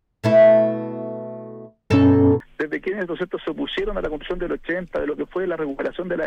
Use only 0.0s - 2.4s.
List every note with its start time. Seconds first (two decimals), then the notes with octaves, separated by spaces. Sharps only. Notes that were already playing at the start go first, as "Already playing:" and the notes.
0.24 B2 A3 E4
1.90 G2 B2 C#4 D#4 A4